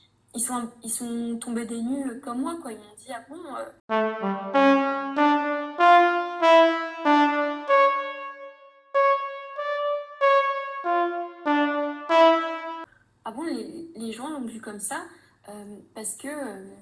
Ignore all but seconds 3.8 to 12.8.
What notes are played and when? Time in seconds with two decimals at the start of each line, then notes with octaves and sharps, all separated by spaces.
3.90 A3
4.22 G3
4.54 C#4
5.17 D4
5.79 F4
6.42 E4
7.06 D4
7.69 C#5
8.95 C#5
9.58 D5
10.21 C#5
10.84 F4
11.46 D4
12.10 E4